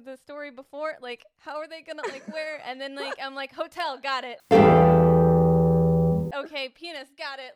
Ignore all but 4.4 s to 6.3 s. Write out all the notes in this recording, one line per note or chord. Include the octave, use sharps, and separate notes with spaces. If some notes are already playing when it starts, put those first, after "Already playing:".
E2 G3 G4 A4 F5